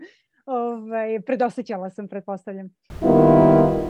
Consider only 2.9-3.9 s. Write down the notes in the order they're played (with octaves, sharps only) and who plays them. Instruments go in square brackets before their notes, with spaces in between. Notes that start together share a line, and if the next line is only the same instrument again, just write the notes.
[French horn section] D#3 G3 A#3 B3 E4 F4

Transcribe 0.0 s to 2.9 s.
ovaj, predosjećala sam, pretpostavljam.